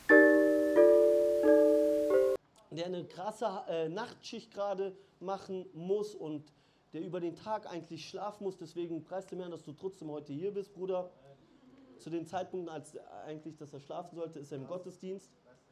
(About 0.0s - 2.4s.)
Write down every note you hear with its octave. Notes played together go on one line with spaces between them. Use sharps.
D#4 G4 A#4 D5 A6
F4 A4 D5
D#4 A4 D5
G4 C5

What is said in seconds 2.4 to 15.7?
der eine krasse äh, Nachtschicht gerade machen muss und der über den Tag eigentlich schlafen muss. Deswegen preist du mir an, dass du trotzdem heute hier bist, Bruder. Zu den Zeitpunkten, als eigentlich, dass er schlafen sollte, ist er im Gottesdienst.